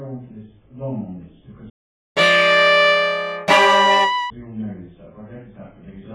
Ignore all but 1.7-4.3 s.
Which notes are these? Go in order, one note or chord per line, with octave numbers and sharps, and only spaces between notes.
F3 G#3 D5
G3 C#4 G4 B5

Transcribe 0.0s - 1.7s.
on to this long on this because